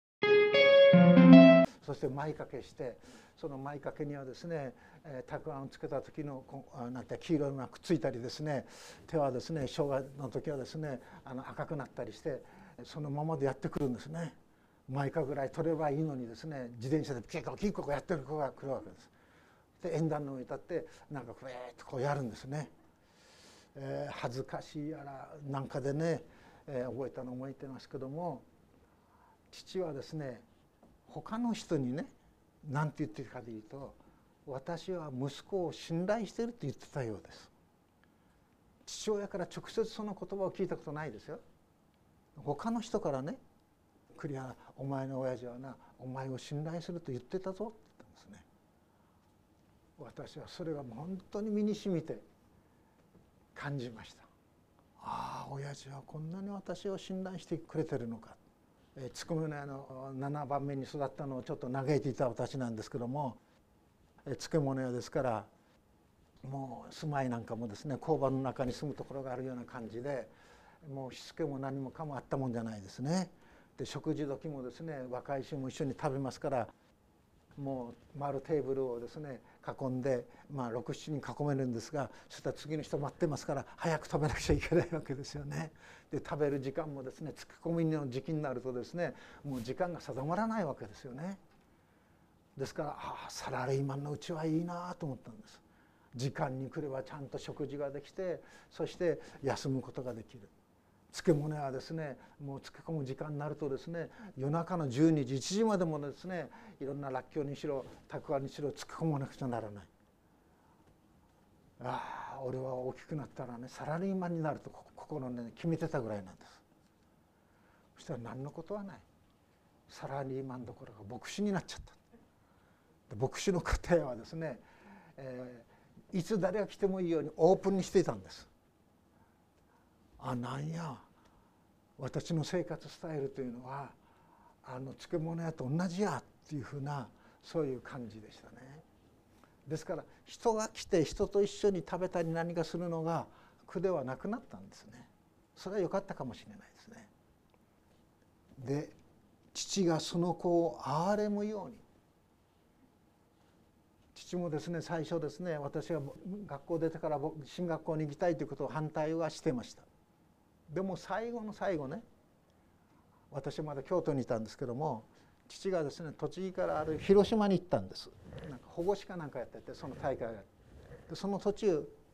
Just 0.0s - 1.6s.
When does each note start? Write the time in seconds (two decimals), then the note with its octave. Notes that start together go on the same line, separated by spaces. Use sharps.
0.23 G#4
0.54 C#5
0.93 F3
1.17 C4
1.33 E5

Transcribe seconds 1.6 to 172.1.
そして舞掛けしてその舞掛けにはですね、えー、たくあんをつけた時のなんて黄色いのがくっついたりですね手はですね生姜の時はですねあの赤くなったりしてそのままでやってくるんですね舞かぐらい取ればいいのにですね自転車でピコピコやってる子が来るわけです。で縁談の上に立ってなんかふえっとこうやるんですね。えー、恥ずかしいやらなんかでね、えー、覚えたのを覚えてますけども父はですね他の人にね何て言ってるかというと私は息子を信頼してるって言ってたようです。父親から直接その言葉を聞いたことないですよ。他の人からね「栗原お前の親父はなお前を信頼すると言ってたぞ」って言ったんですね。私はそれが本当に身にしみて感じましたああ親父はこんなに私を信頼してくれてるのか つくめの屋の7番目に育ったのをちょっと嘆いていた私なんですけども 漬物屋ですからもう住まいなんかもですね工場の中に住むところがあるような感じでもうしつけも何もかもあったもんじゃないですね。で食事時もですね若い衆も一緒に食べますから もう丸テーブルをですね囲んで、まあ、67人囲めるんですがそしたら次の人待ってますから早く食べなくちゃいけないわけですよね。で食べる時間もですね突き込みの時期になるとですねもう時間が定まらないわけですよね。ですからああサラリーマンのうちはいいなと思ったんです。時間に来ればちゃんと食事ができてそして休むことができる。漬物はですねもう漬け込む時間になるとですね夜中の12時1時までもですね いろんならっきょうにしろたくあんにしろ漬け込まなくちゃならない。ああ俺は大きくなったらねサラリーマンになると心ね決めてたぐらいなんです。そしたら何のことはない。サラリーマンどころか牧師になっちゃった。牧師の家庭はですね、えー、いつ誰が来てもいいようにオープンにしていたんです。あなんや私の生活スタイルというのはあの漬物屋と同じやっていうふうなそういう感じでしたね。ですから人が来て人と一緒に食べたり何かするのが苦ではなくなったんですね。それは良かったかもしれないですね。で父がその子を憐れむように父もですね最初ですね私は学校出てから進学校に行きたいということを反対はしてました。でも最後の最後ね私まだ京都にいたんですけども父がですね栃木からある広島に行ったんです。なんか保護司かなんかやっててその大会が。でその途中